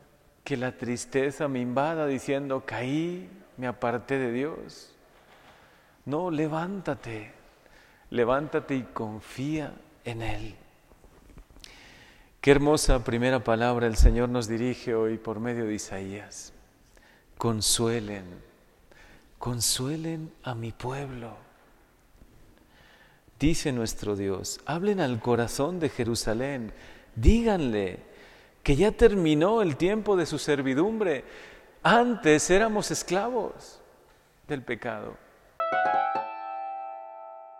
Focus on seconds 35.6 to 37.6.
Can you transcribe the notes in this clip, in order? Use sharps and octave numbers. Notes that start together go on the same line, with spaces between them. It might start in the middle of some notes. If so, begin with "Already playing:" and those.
Already playing: E5
F#5
G#5
G5
A5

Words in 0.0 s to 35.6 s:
que la tristeza me invada diciendo, caí, me aparté de Dios. No, levántate, levántate y confía en Él. Qué hermosa primera palabra el Señor nos dirige hoy por medio de Isaías. Consuelen, consuelen a mi pueblo. Dice nuestro Dios, hablen al corazón de Jerusalén, díganle que ya terminó el tiempo de su servidumbre, antes éramos esclavos del pecado.